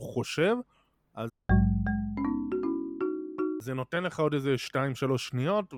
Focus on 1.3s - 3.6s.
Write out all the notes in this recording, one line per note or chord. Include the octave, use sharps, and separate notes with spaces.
A#1 G#2 F#3 G#3
G#3
C#4
B3 D#4
F#4
C#4 E4
D#4 F#4
D#4 F#4